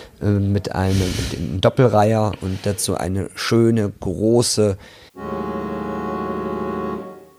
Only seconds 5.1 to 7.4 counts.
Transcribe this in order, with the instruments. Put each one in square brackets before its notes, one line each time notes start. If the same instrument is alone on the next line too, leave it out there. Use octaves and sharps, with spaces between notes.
[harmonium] D#2 A2 F#3 G#3 C#4 F#4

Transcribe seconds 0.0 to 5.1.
mit einem, mit einem Doppelreiher und dazu eine schöne, große